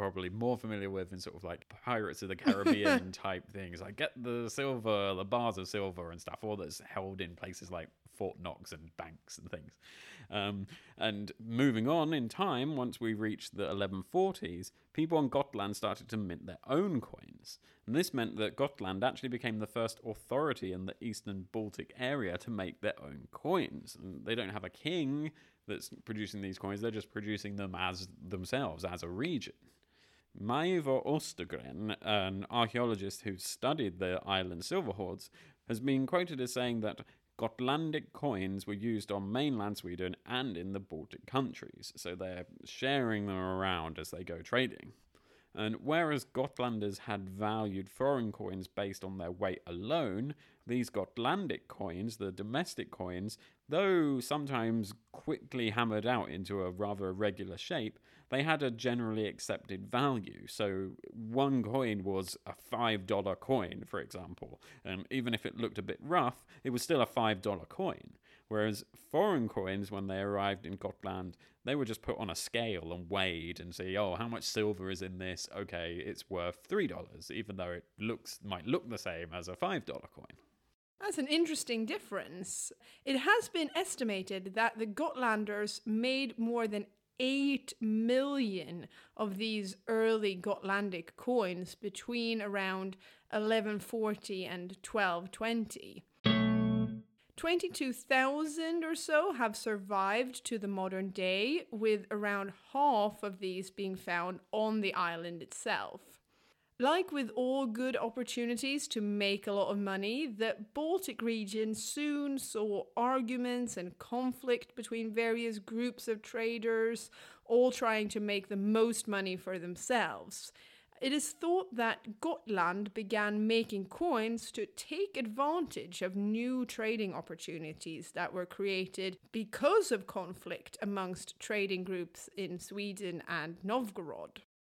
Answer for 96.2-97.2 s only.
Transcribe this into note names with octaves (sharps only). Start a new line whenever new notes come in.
B1 A3 C#5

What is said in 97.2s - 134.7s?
22,000 or so have survived to the modern day, with around half of these being found on the island itself. Like with all good opportunities to make a lot of money, the Baltic region soon saw arguments and conflict between various groups of traders, all trying to make the most money for themselves. It is thought that Gotland began making coins to take advantage of new trading opportunities that were created because of conflict amongst trading groups in Sweden and Novgorod.